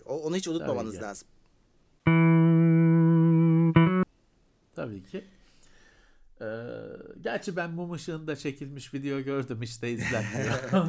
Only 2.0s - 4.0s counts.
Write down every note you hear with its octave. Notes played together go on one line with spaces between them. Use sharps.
E3
E3
F#3